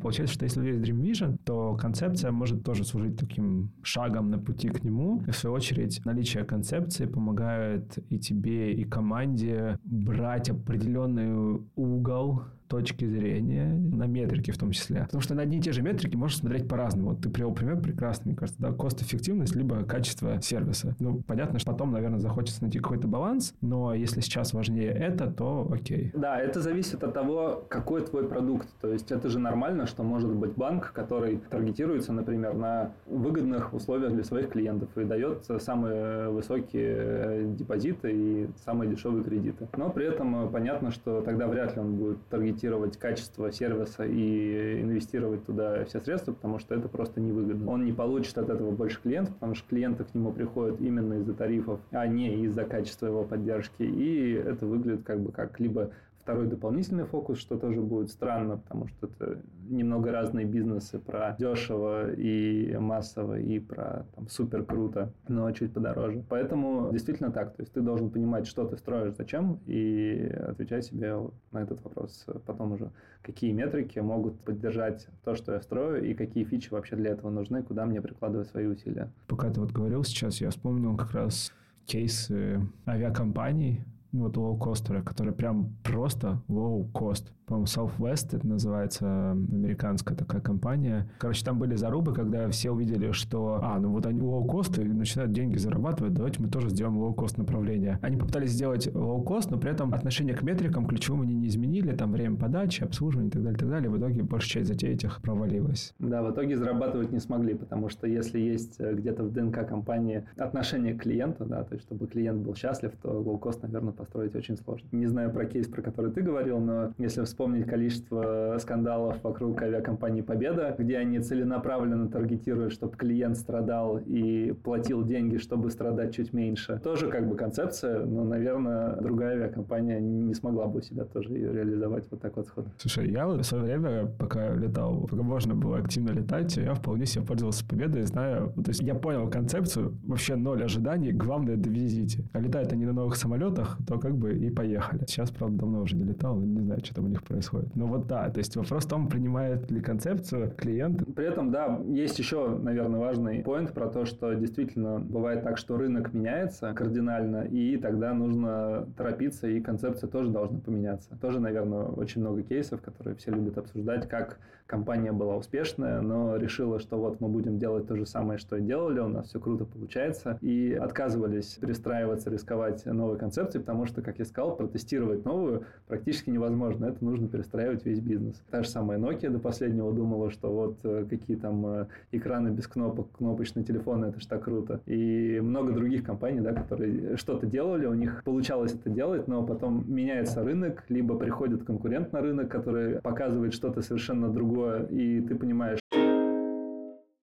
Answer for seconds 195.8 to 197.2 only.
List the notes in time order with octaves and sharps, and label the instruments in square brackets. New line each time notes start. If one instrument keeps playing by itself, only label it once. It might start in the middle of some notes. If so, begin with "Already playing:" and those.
[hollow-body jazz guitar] C4 D#4 G#4 A#4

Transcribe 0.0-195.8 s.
Получается, что если есть Dream Vision, то концепция может тоже служить таким шагом на пути к нему. И в свою очередь, наличие концепции помогает и тебе, и команде брать определенный угол точки зрения, на метрики в том числе. Потому что на одни и те же метрики можно смотреть по-разному. Вот ты привел пример прекрасный, мне кажется, да, кост-эффективность, либо качество сервиса. Ну, понятно, что потом, наверное, захочется найти какой-то баланс, но если сейчас важнее это, то окей. Да, это зависит от того, какой твой продукт. То есть это же нормально, что может быть банк, который таргетируется, например, на выгодных условиях для своих клиентов и дает самые высокие депозиты и самые дешевые кредиты. Но при этом понятно, что тогда вряд ли он будет таргетировать гарантировать качество сервиса и инвестировать туда все средства, потому что это просто невыгодно. Он не получит от этого больше клиентов, потому что клиенты к нему приходят именно из-за тарифов, а не из-за качества его поддержки. И это выглядит как бы как либо второй дополнительный фокус, что тоже будет странно, потому что это немного разные бизнесы про дешево и массово, и про там, супер круто, но чуть подороже. Поэтому действительно так. То есть ты должен понимать, что ты строишь, зачем, и отвечать себе на этот вопрос потом уже, какие метрики могут поддержать то, что я строю, и какие фичи вообще для этого нужны, куда мне прикладывать свои усилия. Пока ты вот говорил сейчас, я вспомнил как раз кейсы авиакомпаний, вот low-cost'еры, которые прям просто лоу-кост по-моему, Southwest это называется, американская такая компания. Короче, там были зарубы, когда все увидели, что, а, ну вот они лоу-кост и начинают деньги зарабатывать, давайте мы тоже сделаем лоу-кост направление. Они попытались сделать лоу-кост, но при этом отношение к метрикам ключевым они не изменили, там время подачи, обслуживания и так далее, и так далее. В итоге большая часть затей этих провалилась. Да, в итоге зарабатывать не смогли, потому что если есть э, где-то в ДНК компании отношение к клиенту, да, то есть чтобы клиент был счастлив, то лоу-кост, наверное, построить очень сложно. Не знаю про кейс, про который ты говорил, но если вспомнить количество скандалов вокруг авиакомпании «Победа», где они целенаправленно таргетируют, чтобы клиент страдал и платил деньги, чтобы страдать чуть меньше. Тоже как бы концепция, но, наверное, другая авиакомпания не смогла бы у себя тоже ее реализовать вот так вот сходу. Слушай, я вот в свое время, пока летал, пока можно было активно летать, я вполне себе пользовался «Победой», знаю, то есть я понял концепцию, вообще ноль ожиданий, главное довезите. А летают они на новых самолетах, то как бы и поехали. Сейчас, правда, давно уже не летал, не знаю, что там у них происходит. Но вот да, то есть вопрос в том, принимает ли концепцию клиент. При этом, да, есть еще, наверное, важный поинт про то, что действительно бывает так, что рынок меняется кардинально, и тогда нужно торопиться, и концепция тоже должна поменяться. Тоже, наверное, очень много кейсов, которые все любят обсуждать, как компания была успешная, но решила, что вот мы будем делать то же самое, что и делали, у нас все круто получается, и отказывались перестраиваться, рисковать новой концепцией, потому что, как я сказал, протестировать новую практически невозможно. Это нужно перестраивать весь бизнес. Та же самая Nokia до последнего думала, что вот э, какие там э, экраны без кнопок, кнопочные телефоны, это ж так круто. И много других компаний, да, которые что-то делали, у них получалось это делать, но потом меняется рынок, либо приходит конкурент на рынок, который показывает что-то совершенно другое, и ты понимаешь,